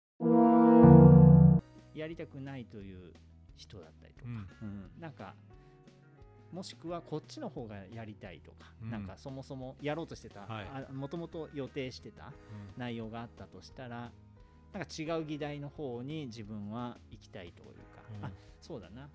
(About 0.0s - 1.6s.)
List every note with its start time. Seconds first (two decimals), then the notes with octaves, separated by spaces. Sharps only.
0.22 E3 A#3
0.82 E2 D3 F3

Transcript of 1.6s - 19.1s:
やりたくないという人だったりとか、うん。うん。なんかもしくはこっちの方がやりたいとか、うん。なんかそもそもやろうとしてたはい。もともと予定してた内容があったとしたらなんか違う議題の方に自分は行きたいというか、うん。あそうだな。